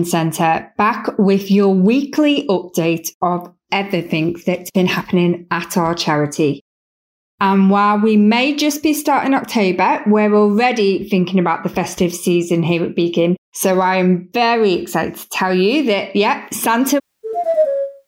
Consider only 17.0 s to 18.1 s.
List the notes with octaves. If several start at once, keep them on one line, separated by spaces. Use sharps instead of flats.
A4
F5
E5
D#5
C#5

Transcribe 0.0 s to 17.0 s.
Centre, back with your weekly update of everything that's been happening at our charity. And while we may just be starting October, we're already thinking about the festive season here at Beacon. So I am very excited to tell you that, yeah, Santa